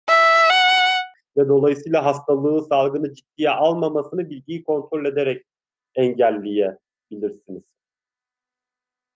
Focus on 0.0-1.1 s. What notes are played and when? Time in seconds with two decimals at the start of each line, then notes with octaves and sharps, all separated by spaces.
0.08 E5
0.50 F#5